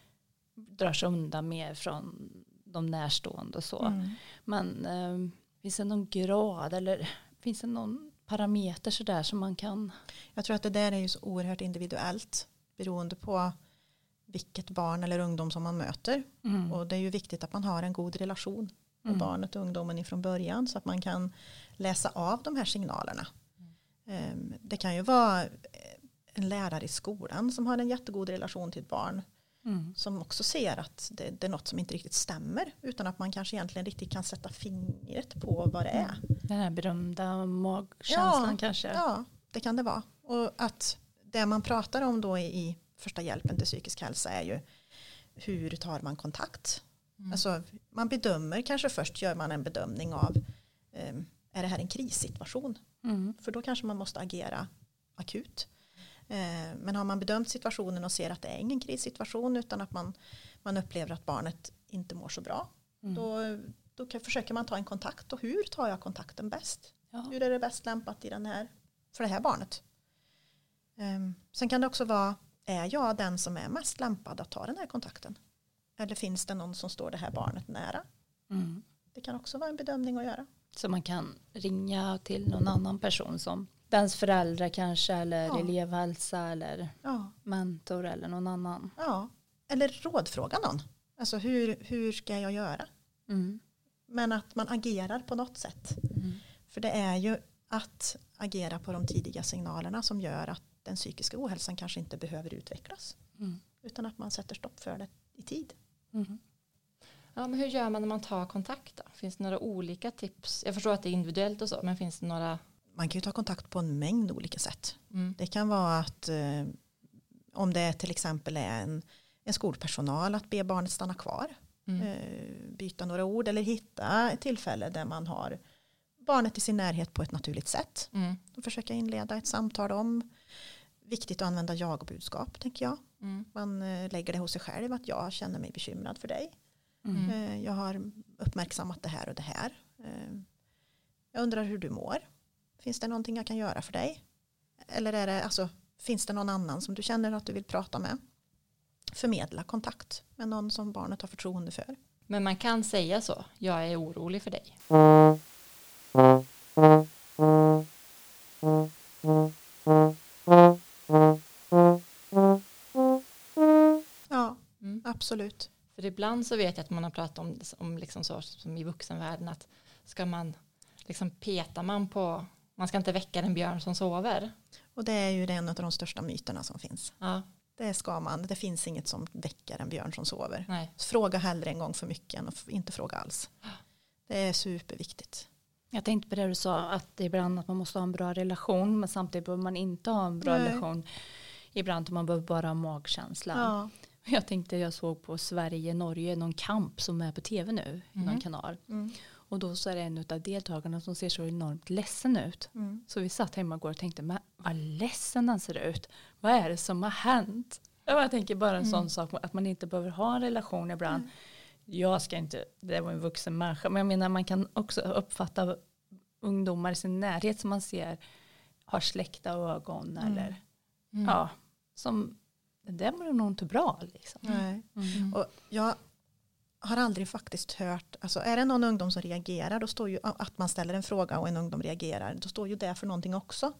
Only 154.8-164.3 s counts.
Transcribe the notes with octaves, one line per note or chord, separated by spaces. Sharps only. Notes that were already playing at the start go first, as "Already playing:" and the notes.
D#3
C3
D#3
D#3
D#3
D#3
D#3
F3
D#3
F3
G3
C4
D#4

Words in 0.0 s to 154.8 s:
drar sig undan mer från de närstående och så. Mm. Men eh, finns det någon grad eller finns det någon parameter sådär som man kan? Jag tror att det där är ju så oerhört individuellt beroende på vilket barn eller ungdom som man möter. Mm. Och det är ju viktigt att man har en god relation med mm. barnet och ungdomen ifrån början så att man kan läsa av de här signalerna. Ehm, det kan ju vara en lärare i skolan som har en jättegod relation till ett barn. Mm. Som också ser att det, det, är något som inte riktigt stämmer. Utan att man kanske egentligen riktigt kan sätta fingret på vad det är. Den här berömda magkänslan ja, kanske. Ja, det kan det vara. Och att det man pratar om då i första hjälpen till psykisk hälsa är ju hur tar man kontakt. Mm. Alltså, man bedömer, kanske först gör man en bedömning av um, är det här en krissituation? Mm. För då kanske man måste agera akut. Eh, men har man bedömt situationen och ser att det är ingen krissituation utan att man, man upplever att barnet inte mår så bra. Mm. Då då kan, försöker man ta en kontakt och hur tar jag kontakten bäst? Ja. Hur är det bäst lämpat i den här, för det här barnet? Um, sen kan det också vara, är jag den som är mest lämpad att ta den här kontakten? Eller finns det någon som står det här barnet nära? Mm. Det kan också vara en bedömning att göra. Så man kan ringa till någon annan person som dens föräldrar kanske eller Ja. elevhälsa eller Ja. mentor eller någon annan. ja. Eller rådfråga någon. Alltså hur, hur ska jag göra? Mm. Men att man agerar på något sätt. Mm. För det är ju att agera på de tidiga signalerna som gör att den psykiska ohälsan kanske inte behöver utvecklas. Mm. Utan att man sätter stopp för det i tid. Ja, men hur gör man när man tar kontakt då? Finns det några olika tips? Jag förstår att det är individuellt och så, men finns det några? Man kan ju ta kontakt på en mängd olika sätt. Mm. Det kan vara att eh, om det till exempel är en, en skolpersonal att be barnet stanna kvar. Mm. Eh, byta några ord eller hitta ett tillfälle där man har barnet i sin närhet på ett naturligt sätt. Mm. Och försöka inleda ett samtal om. Viktigt att använda jag-budskap tänker jag. Mm. Man eh, lägger det hos sig själv att jag känner mig bekymrad för dig. Mm. Eh, Jag har uppmärksammat det här och det här. Eh, Jag undrar hur du mår. Finns det någonting jag kan göra för dig? Eller är det, alltså, finns det någon annan som du känner att du vill prata med? Förmedla kontakt med någon som barnet har förtroende för. Men man kan säga så, jag är orolig för dig.